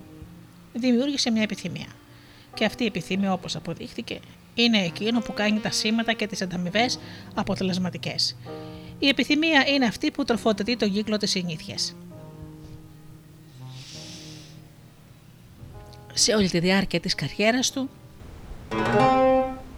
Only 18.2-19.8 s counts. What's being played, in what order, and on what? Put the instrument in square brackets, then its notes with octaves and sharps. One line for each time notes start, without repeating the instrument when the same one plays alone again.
[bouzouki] A2
F#3
A#2
G#3
C4